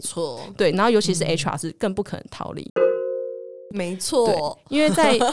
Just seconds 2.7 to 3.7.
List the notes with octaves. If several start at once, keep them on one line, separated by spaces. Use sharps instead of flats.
F#4 A#4 C5